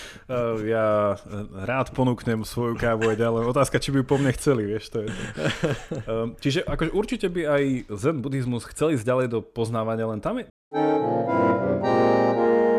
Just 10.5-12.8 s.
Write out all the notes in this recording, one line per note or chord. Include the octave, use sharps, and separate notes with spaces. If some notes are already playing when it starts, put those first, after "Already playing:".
D#3 C#4 D#4 A4 G5
A#2 C#3 F3
G2 A#2 C4 E4 B4 F5
E2 G2 C3
A#2 G#3 C4 G4 G5 A#5
G#3 A#3 F4 A#4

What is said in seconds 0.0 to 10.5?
ja rád ponúknem svoju kávu aj ďalej. Otázka, či by po mne chceli, vieš, to je to. Čiže akože určite by aj zen buddhizmus chceli ísť ďalej do poznávania, len tam je